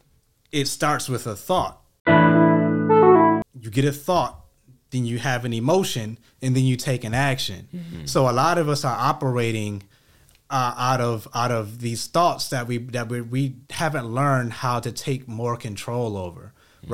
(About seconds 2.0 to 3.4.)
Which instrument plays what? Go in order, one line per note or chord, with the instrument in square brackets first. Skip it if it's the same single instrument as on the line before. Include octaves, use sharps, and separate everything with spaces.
[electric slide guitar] A2 E3 D4 B4 [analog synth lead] E4
[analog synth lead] E4
A4
F#4
E4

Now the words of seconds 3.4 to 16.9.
You get a thought, then you have an emotion, and then you take an action. Mm-hmm. So a lot of us are operating uh, out of out of these thoughts that we that we, we haven't learned how to take more control over, mm-hmm.